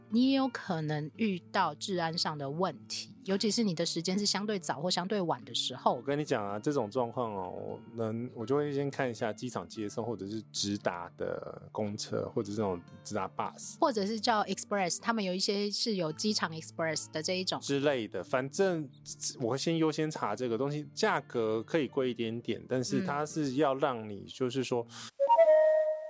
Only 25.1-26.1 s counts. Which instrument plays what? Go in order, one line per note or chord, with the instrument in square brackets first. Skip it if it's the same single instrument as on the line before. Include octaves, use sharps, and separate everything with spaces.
[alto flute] C#5
A#5
E5
D#5